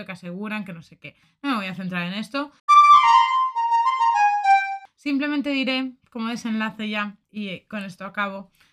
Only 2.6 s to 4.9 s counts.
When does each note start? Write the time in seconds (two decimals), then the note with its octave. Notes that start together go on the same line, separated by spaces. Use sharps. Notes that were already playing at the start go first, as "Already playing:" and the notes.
2.69 D6
2.82 D6
2.93 C6
3.04 A#5
3.13 C6
3.56 A#5
3.70 A#5
3.85 C6
3.99 A#5
4.14 G#5
4.44 G5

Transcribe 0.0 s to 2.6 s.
que aseguran, que no sé qué. No me voy a centrar en esto.